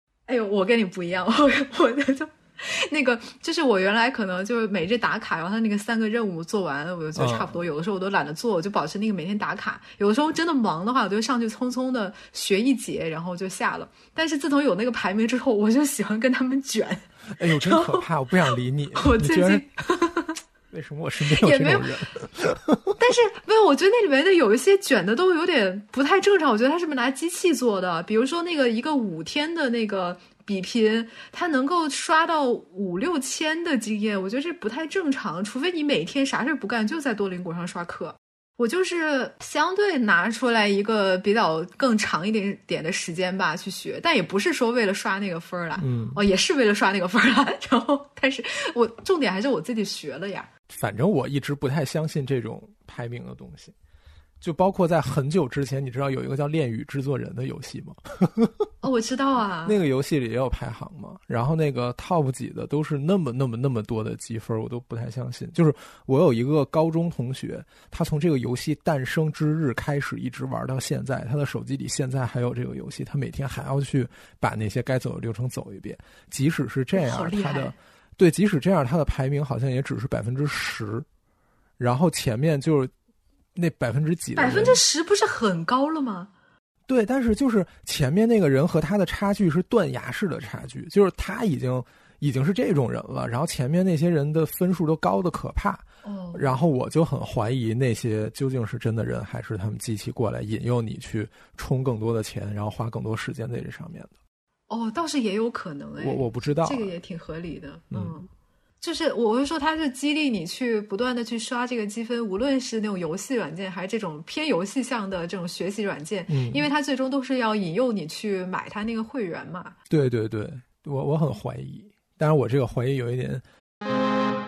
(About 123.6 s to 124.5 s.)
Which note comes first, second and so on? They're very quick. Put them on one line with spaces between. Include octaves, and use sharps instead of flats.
G#3 C4 C3